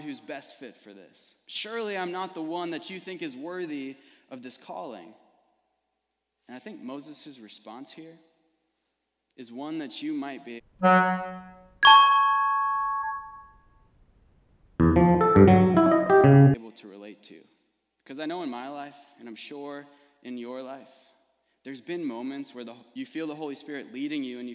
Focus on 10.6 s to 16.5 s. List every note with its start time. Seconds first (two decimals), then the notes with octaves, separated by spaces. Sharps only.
10.82 F#3
11.83 A5 C#6 G#6
14.80 E2
14.96 F3
15.21 A4
15.36 G2
15.48 F#3
15.77 E4
15.92 D#5
16.10 G4
16.24 C#3